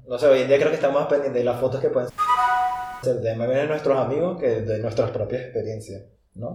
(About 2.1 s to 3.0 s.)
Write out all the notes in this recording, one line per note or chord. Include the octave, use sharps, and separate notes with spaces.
D#6
B5
F#5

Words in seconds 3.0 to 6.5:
ser de memes de nuestros amigos que de nuestras propias experiencias, ¿no?